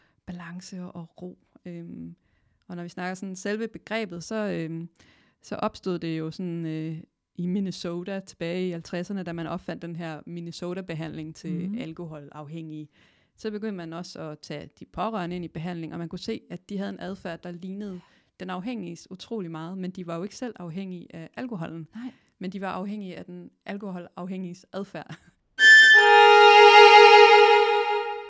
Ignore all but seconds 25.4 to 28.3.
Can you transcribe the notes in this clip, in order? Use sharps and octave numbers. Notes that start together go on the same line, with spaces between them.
G6 A6
G#4 A#4